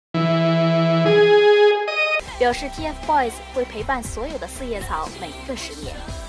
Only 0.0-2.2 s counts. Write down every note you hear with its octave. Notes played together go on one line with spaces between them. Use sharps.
E3
G#4
D#5